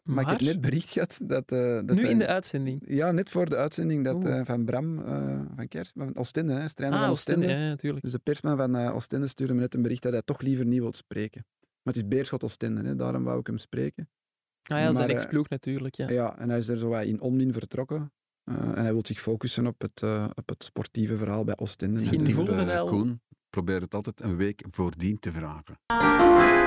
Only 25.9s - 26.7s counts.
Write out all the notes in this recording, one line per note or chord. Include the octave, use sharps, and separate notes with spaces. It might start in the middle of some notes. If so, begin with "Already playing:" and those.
Already playing: A#3
D4 G4 A#4
A3 F4
C4 E4 G#4 B4